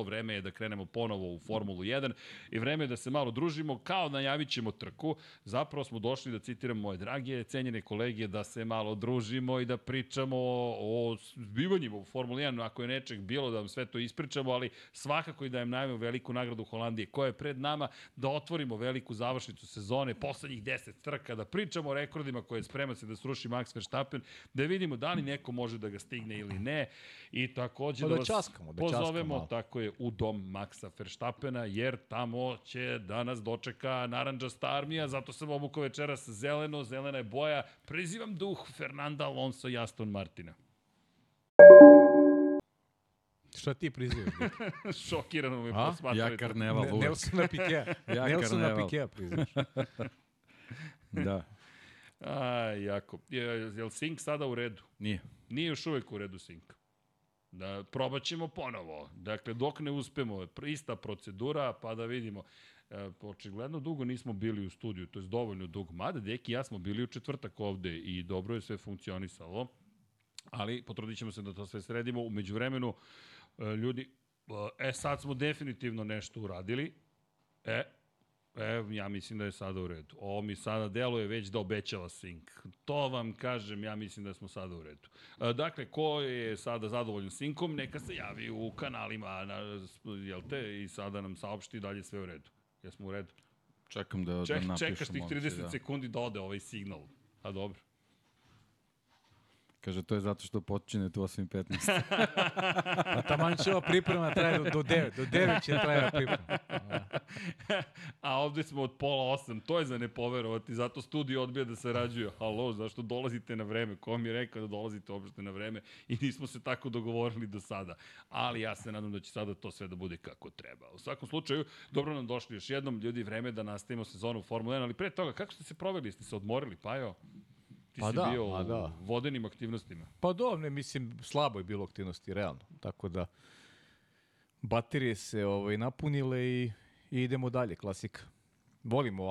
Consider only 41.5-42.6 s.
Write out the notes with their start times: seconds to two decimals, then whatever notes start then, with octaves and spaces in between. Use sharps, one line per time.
41.59 D5
41.70 F#4
41.81 D4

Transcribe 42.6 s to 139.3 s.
Šta ti prizivaš? Šokirano me A? posmatrali. Ja karneval Ne, uvek. Nelson na Pikea. Ja Nelson na. Pikea prizivaš. Da. Aj, jako. Je, je li Sync sada u redu? Nije. Nije još uvek u redu Sync. Da, probat ćemo ponovo. Dakle, dok ne uspemo, ista procedura, pa da vidimo. E, očigledno dugo nismo bili u studiju, to je dovoljno dugo. Mada, Deki i ja smo bili u četvrtak ovde i dobro je sve funkcionisalo, ali potrudit ćemo se da to sve sredimo. Umeđu vremenu, e, ljudi, e, sad smo definitivno nešto uradili. E, E, ja mislim da je sada u redu. Ovo mi sada deluje već da obećava sync. To vam kažem, ja mislim da smo sada u redu. E, dakle, ko je sada zadovoljan synkom, neka se javi u kanalima, na, jel te, i sada nam saopšti da li je sve u redu. Jesmo u redu? Čekam da, Ček, da napišu čekaš tih momci, 30 da. sekundi da ode ovaj signal. A dobro. Kaže, to je zato što počinete u 8.15. Pa taman će ova priprema traje do, do 9. Do 9 će traje priprema. A ovde smo od pola osam, to je za ne poverovati, zato studio odbija da sarađuje. Halo, zašto dolazite na vreme? Ko mi je rekao da dolazite uopšte na vreme? I nismo se tako dogovorili do sada. Ali ja se nadam da će sada to sve da bude kako treba. U svakom slučaju, dobro nam došli još jednom, ljudi, vreme da nastavimo sezonu u Formula 1, ali pre toga, kako ste se proveli? Ste se odmorili, pa jo? Ti Pa si da, bio ma u da. vodenim aktivnostima. Pa do, ne, mislim, slabo je bilo aktivnosti, realno. Tako da, baterije se ovaj, napunile i, i idemo dalje, klasika. Volimo